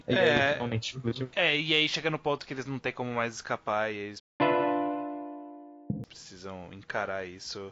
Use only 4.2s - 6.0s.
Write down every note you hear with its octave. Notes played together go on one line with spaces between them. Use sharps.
D4 F4 B4 E5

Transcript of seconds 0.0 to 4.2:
E É. explodiu. É, e aí chega no ponto que eles não tem como mais escapar e eles